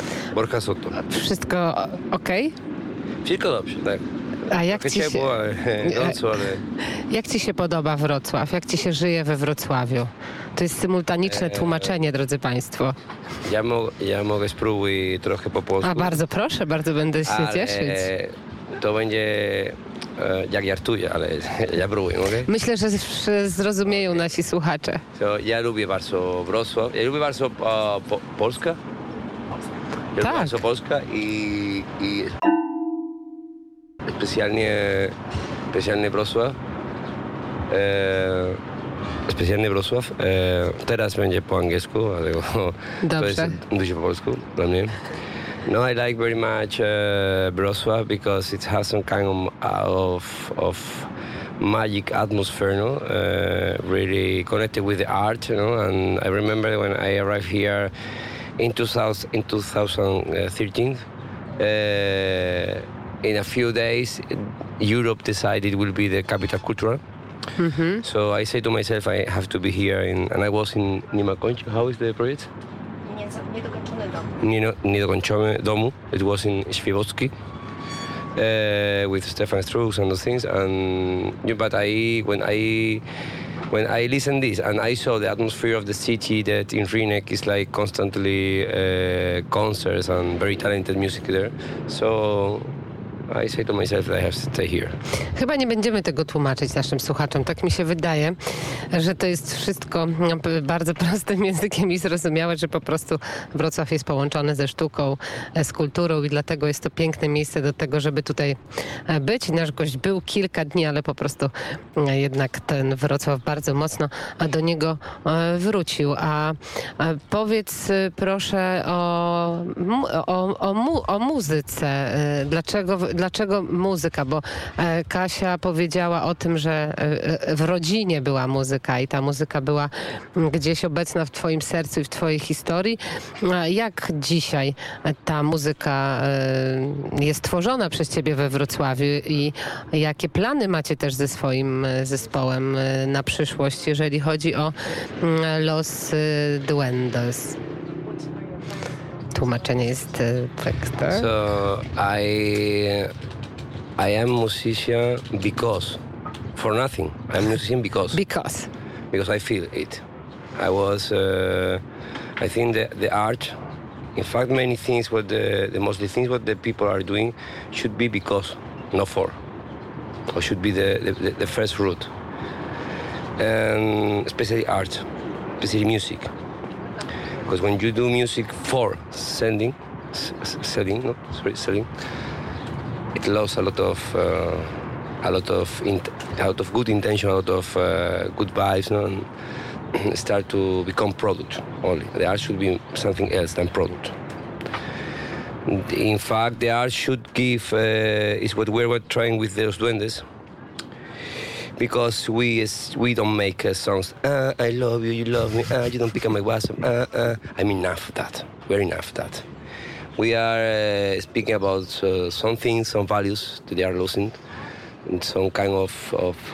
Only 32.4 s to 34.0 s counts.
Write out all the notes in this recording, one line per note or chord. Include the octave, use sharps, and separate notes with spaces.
C#4 D#4 E4 F5 B5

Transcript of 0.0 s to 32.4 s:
Borja Soto. Wszystko ok? Wszystko dobrze, tak. A jak Trochę ci, się, ciepło, ale gorąco, ale jak ci się podoba Wrocław? Jak ci się żyje we Wrocławiu? To jest symultaniczne Eee. tłumaczenie, drodzy Państwo. ja, mo, ja mogę spróbuj trochę po polsku. A bardzo proszę, bardzo będę się ale cieszyć. to będzie e, jak żartuję, ale ja próbuję, okej? Myślę, że zrozumieją nasi słuchacze. So, ja lubię bardzo Wrocław, ja lubię bardzo e, po, Polska. Ja Tak. lubię bardzo Polska i, i